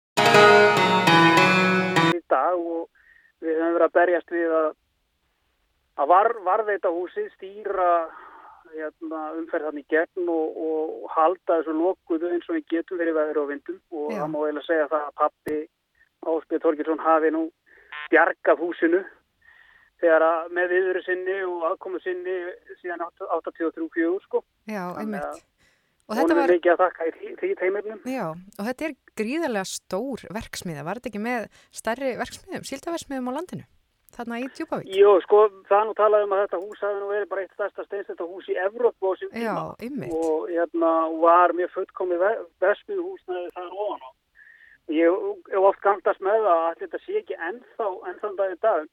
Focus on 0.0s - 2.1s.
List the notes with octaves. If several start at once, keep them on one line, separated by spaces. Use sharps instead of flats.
A#2 G#3
A#3
G#3
F#3
E3
F#3
E3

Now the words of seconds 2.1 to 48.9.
í dag og við höfum verið að berjast við að að var, varveita húsið stýra hérna, umferð hann í gegn og, og halda þessu lokuðu eins og við getum verið veður og vindum. Og það má eiginlega segja það að pappi Áspið Torgilsson hafi nú bjargað húsinu þegar að með viðveru sinni og aðkomu sinni síðan 83-4 sko. Já, einmitt. Og þetta var ekki að þakka í því teimurnum. Já, og þetta er gríðarlega stór verksmiða. Var þetta ekki með stærri verksmiðum, síldaversmiðum á landinu? þarna í Djúpavík? Jú, sko, það nú talaðum að þetta hús hafi nú verið bara eitt stærsta steinstætta hús í Evróp og, og hérna var mjög fullkomið vesmið húsnaði þar ofan á. Ég hef oft gangast með að þetta sé ekki ennþá ennþann dag í dag,